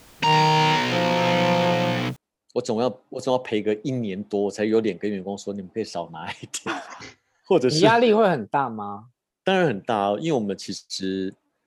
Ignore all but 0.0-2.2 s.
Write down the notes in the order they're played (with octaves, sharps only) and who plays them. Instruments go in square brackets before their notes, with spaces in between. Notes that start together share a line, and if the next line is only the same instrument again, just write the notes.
[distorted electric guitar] B1 A#5 [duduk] D#3
[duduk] F3